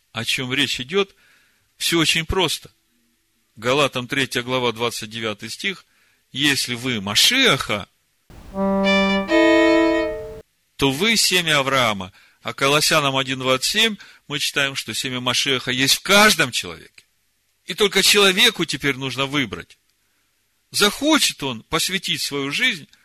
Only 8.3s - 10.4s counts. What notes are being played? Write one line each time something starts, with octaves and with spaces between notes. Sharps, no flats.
G3
D5
E4 A4 D#5